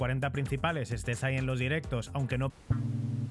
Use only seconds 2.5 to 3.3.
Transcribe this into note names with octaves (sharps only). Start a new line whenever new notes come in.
A2 C3 A#3 D4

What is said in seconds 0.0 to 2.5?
40 principales, estés ahí en los directos, aunque no